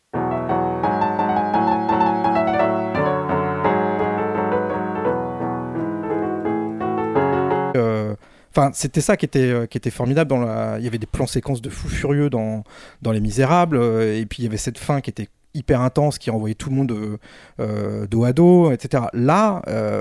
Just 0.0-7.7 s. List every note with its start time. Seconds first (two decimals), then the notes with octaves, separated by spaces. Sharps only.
0.13 E2 B2 F#3 F#4
0.31 E5
0.49 E2 B2 F#3 F#5
0.83 G#2 F#3 G#5
1.01 A5
1.19 G#2 F#3 A5
1.29 F#5
1.36 G#5
1.54 A2 F#3 G#5
1.67 A5
1.71 G#5
1.89 A2 F#3 A5
2.00 A5
2.06 G#5
2.24 A2 F#3 G#5
2.35 E5
2.47 F#5
2.53 D5
2.59 A2 F#3 E5
2.94 F#2 D3 F#3 D5
3.06 C#5
3.29 F#2 D3 F#3
3.64 G#2 F#3 G#4
3.99 G#2 F#3 G#4
4.18 A4
4.35 G#2 F#3 A4
4.52 B4
4.70 G#2 F#3 C#5
4.95 A4
5.05 E2 B2 F#3 B4
5.40 E2 B2 F#3
5.75 G#2 E3
6.03 A4
6.10 G#2 E3 G#4
6.22 F#4
6.45 A2 E3 G#4
6.80 A2 E3 F#4
6.98 A4
7.15 F#2 C#3 F#3 G#4
7.33 F#4
7.50 C#3 F#3 G#4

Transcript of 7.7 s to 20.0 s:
euh, Enfin, c'était ça qui était, euh, qui était formidable. Dans la... Il y avait des plans séquences de fous furieux dans, dans Les Misérables. et puis, il y avait cette fin qui était hyper intense, qui renvoyait tout le monde dos à dos, etc. Là,